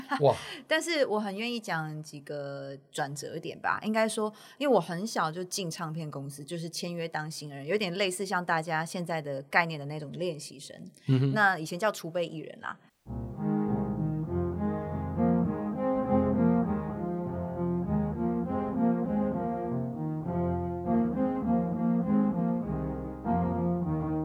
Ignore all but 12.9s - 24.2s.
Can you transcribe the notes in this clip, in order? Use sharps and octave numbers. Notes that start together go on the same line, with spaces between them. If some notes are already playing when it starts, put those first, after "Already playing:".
C2 A#2
D#3 G#3
C2 A#2
D#3
F2 C3 F3
D#3 G#3
F2 C3
F3 A#3
D#2 D#3 G#3
G#3 C4
F2 C3 G#3 C4
F3 A#3
D#2 D#3 G#3
F3
F2 C3
F3
D#2 D#3 G#3
F3 A#3
F2 C3 G#3 C4
F3 A#3
D#2 G#3 C4
F3 A#3
F2 C3
D#3
F2 C3 F3
D#2 F3 A#3
G#3 C4
D#2 F3 A#3
F3 A#3
D#2 G#3 C4
F3 A#3
C2 C3 D#3 G#3
F2 C3 F3 A#3
F3
D#2 D#3